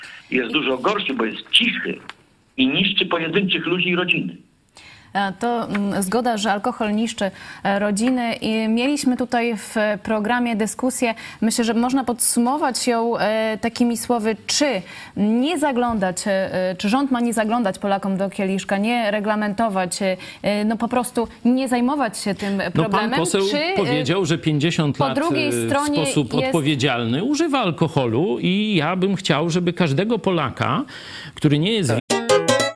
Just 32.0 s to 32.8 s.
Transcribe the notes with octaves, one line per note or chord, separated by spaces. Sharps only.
A#3 G4 A#4
E3 G#4 C5
C#4 C5 E5
E5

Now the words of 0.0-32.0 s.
Jest dużo gorszy, bo jest cichy. i niszczy pojedynczych ludzi i rodziny. E, to mm, zgoda, że alkohol niszczy e, rodziny i mieliśmy tutaj w programie dyskusję. Myślę, że można podsumować ją e, takimi słowy, czy nie zaglądać, czy rząd ma nie zaglądać Polakom do kieliszka, nie reglamentować, no po prostu nie zajmować się tym problemem. No pan poseł czy powiedział, że 50 lat w sposób jest... odpowiedzialny używa alkoholu i ja bym chciał, żeby każdego Polaka, który nie jest tak.